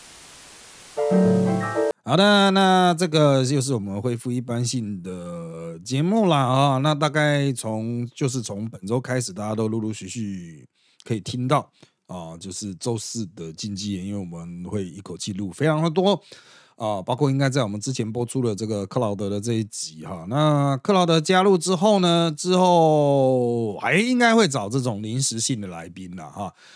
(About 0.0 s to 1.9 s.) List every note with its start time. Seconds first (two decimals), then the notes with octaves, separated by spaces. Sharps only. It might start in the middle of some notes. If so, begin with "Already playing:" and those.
0.97 A4 D5 F5 A#5 B5
1.10 F#3 A3 D#4 F4 G4 A#4
1.23 A2 C#3
1.45 E4 C5 G5 B5 C#6
1.60 G#5 D6 E6 G6 G#6 A#6
1.75 D#4 E4 A4 A#4 D5 A#5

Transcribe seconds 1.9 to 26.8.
好的，那这个就是我们恢复一般性的节目了啊。那大概从就是从本周开始，大家都陆陆续续可以听到啊，就是周四的竞技，因为我们会一口气录非常的多啊，包括应该在我们之前播出的这个克劳德的这一集哈。那克劳德加入之后呢，之后还应该会找这种临时性的来宾了哈